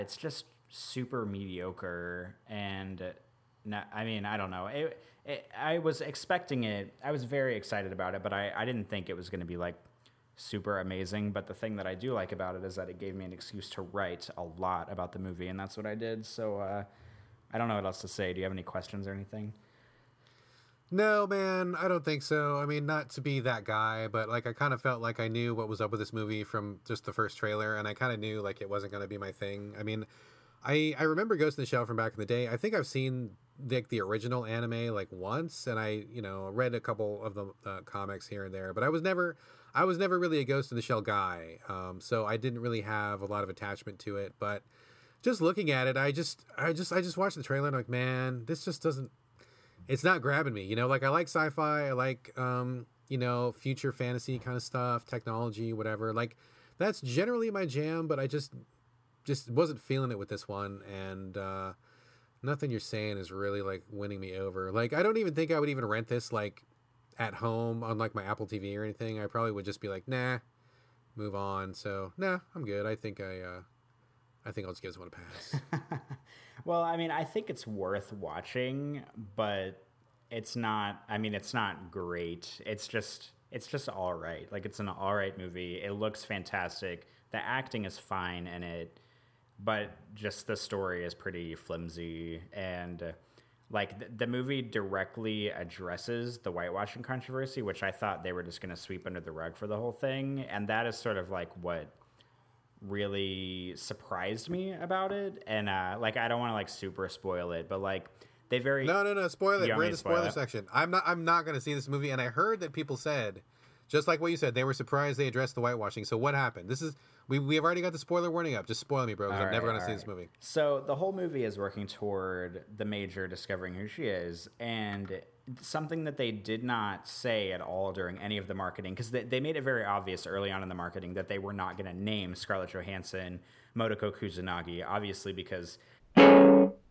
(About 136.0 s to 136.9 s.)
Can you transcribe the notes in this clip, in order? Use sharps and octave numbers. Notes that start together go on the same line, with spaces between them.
G3 C#4 G#4 A4 B4 C#5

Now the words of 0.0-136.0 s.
It's just super mediocre and no, I mean, I don't know. It, it, I was expecting it. I was very excited about it, but I, I didn't think it was going to be like super amazing. But the thing that I do like about it is that it gave me an excuse to write a lot about the movie, and that's what I did. So uh, I don't know what else to say. Do you have any questions or anything? No, man, I don't think so. I mean, not to be that guy, but like I kind of felt like I knew what was up with this movie from just the first trailer, and I kind of knew like it wasn't going to be my thing. I mean, I I remember Ghost in the Shell from back in the day. I think I've seen the the original anime like once, and I you know read a couple of the uh, comics here and there, but I was never I was never really a Ghost in the Shell guy, um, so I didn't really have a lot of attachment to it. But just looking at it, I just, I just, I just watched the trailer and I'm like, man, this just doesn't. It's not grabbing me, you know. Like I like sci-fi, I like, um, you know, future fantasy kind of stuff, technology, whatever. Like that's generally my jam, but I just just wasn't feeling it with this one, and uh, nothing you're saying is really like winning me over. Like I don't even think I would even rent this like at home on like my Apple TV or anything. I probably would just be like, nah, move on. So nah, I'm good. I think I uh, I think I'll just give this one a pass. well, I mean, I think it's worth watching, but it's not. I mean, it's not great. It's just it's just all right. Like it's an all right movie. It looks fantastic. The acting is fine and it, but just the story is pretty flimsy and. Uh, like the, the, movie directly addresses the whitewashing controversy, which I thought they were just going to sweep under the rug for the whole thing, and that is sort of like what really surprised me about it. And uh, like, I don't want to like super spoil it, but like they very no no no spoil it. We're in the spoiler section. I'm not I'm not going to see this movie, and I heard that people said. Just like what you said, they were surprised they addressed the whitewashing. So what happened? This is we we have already got the spoiler warning up. Just spoil me, bro. Because I'm never going to see right. this movie. So the whole movie is working toward the major discovering who she is, and something that they did not say at all during any of the marketing because they, they made it very obvious early on in the marketing that they were not going to name Scarlett Johansson Motoko Kusanagi, obviously because